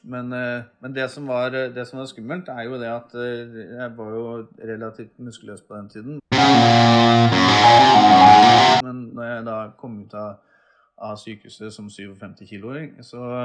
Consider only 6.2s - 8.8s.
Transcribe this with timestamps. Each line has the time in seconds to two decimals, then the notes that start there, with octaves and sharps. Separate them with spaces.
6.32 C3
6.38 C#3 F#5
6.54 A#2
7.32 F#2
7.48 G#2
7.63 A#2 G#5
7.79 C3
7.94 G#2 F#5
8.10 F#2 F#5
8.21 G#5
8.26 G#2 F#5
8.42 A#2
8.58 C3